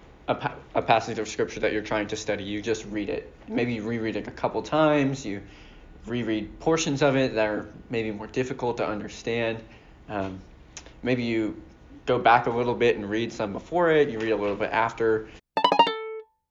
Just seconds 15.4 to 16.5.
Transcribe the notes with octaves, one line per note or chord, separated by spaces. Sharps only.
A5
B5
G#5
A#5
A4